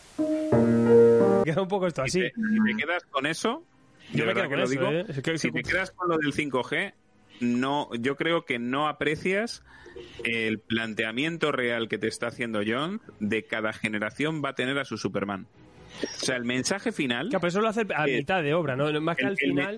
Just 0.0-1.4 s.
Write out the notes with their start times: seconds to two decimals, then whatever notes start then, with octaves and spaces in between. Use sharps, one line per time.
0.19 D#4
0.52 A#2
0.86 A#4
1.20 G3